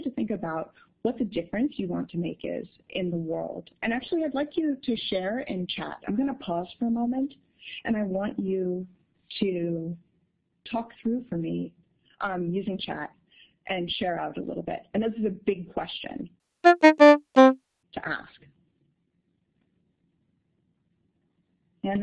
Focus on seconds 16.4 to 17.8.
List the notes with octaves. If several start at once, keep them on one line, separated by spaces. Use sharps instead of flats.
F4
D#4
D4
C4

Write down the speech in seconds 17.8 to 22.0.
to ask. And